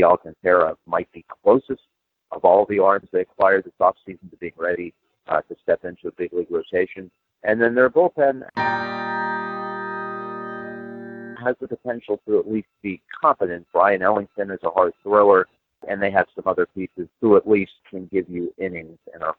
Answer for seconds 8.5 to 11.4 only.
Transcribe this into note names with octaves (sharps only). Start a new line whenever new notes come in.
A#2 G3 D#5 G5 A#5 G6 A6 A#6